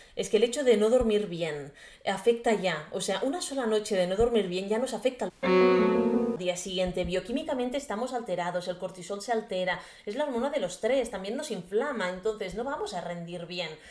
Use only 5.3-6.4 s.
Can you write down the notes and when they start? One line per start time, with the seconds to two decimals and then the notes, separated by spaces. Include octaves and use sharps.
5.43 F#3 C4
5.61 B3
5.79 A3
5.95 A#3
6.14 B3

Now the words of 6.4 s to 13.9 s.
día siguiente, bioquímicamente estamos alterados, el cortisol se altera, es la hormona de los tres, también nos inflama, entonces no vamos a rendir bien.